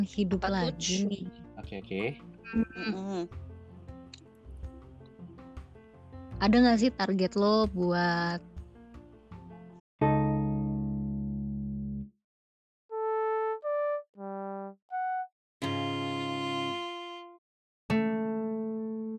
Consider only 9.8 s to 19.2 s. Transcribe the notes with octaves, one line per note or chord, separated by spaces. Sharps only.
C#2 D#4 A4
A4
D5
G3
F#5
G#2 C#3 F4
A3